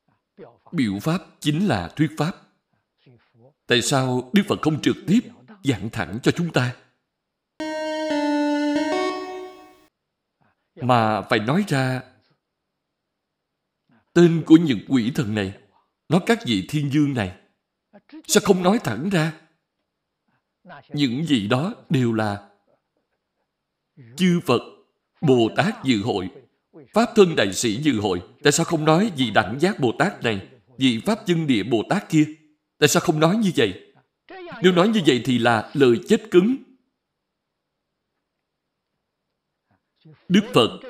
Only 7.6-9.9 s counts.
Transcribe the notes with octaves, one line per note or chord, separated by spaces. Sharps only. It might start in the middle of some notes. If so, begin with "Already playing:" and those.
Already playing: D#4
D4
D#4
F#4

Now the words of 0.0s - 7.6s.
Biểu pháp chính là thuyết pháp. Tại sao Đức Phật không trực tiếp giảng thẳng cho chúng ta?